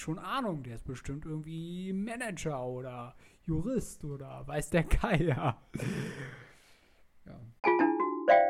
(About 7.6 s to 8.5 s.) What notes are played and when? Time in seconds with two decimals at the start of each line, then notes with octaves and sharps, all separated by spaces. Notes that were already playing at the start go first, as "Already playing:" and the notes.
7.64 F4 G#4 G#5 A5
7.79 D4 E4 A5
8.00 F#4
8.28 C5 D5 E5 F5 G5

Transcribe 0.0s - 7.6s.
schon Ahnung. Der ist bestimmt irgendwie Manager oder Jurist oder weiß der Geier. ja,